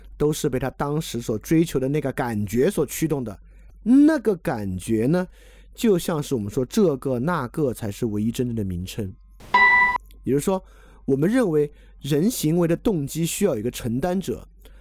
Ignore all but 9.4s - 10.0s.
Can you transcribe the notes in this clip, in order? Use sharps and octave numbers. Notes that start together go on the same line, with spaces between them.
B5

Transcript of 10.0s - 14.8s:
也就是说，我们认为人行为的动机需要一个承担者，